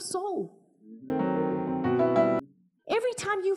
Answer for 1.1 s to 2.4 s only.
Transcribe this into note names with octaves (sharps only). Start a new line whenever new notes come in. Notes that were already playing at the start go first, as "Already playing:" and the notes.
Already playing: D#3 A3 C4
F#3
D#3
D#3
C4
B2 F#4
B3 E4
G3 E4